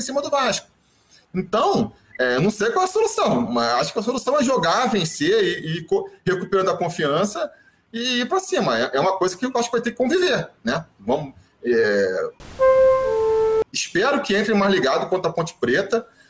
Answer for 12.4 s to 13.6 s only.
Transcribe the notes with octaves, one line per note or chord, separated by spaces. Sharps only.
C5
A4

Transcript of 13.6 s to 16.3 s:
espero que entre mais ligado contra a Ponte Preta,